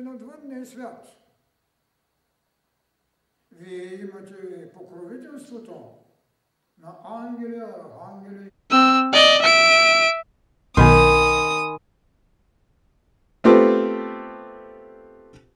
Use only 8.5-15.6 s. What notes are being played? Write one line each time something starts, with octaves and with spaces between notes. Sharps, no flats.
C4 E6
D5 D#5
E5 D7
B1 B2 D#3 G#5 B5 C6 D#6
A3 B3 C4 F4 G4 A4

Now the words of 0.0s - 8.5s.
на отвънния свят. Вие имате покровителството на ангели, архангели